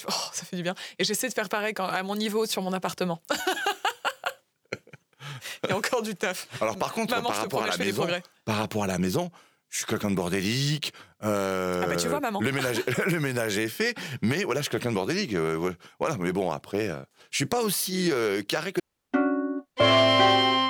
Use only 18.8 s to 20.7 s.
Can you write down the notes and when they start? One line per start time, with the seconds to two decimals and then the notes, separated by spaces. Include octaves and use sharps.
19.14 C#4 D4 F#4
19.80 A2 C4 F4 C#5 D5 E5 C6
20.19 F#4 G4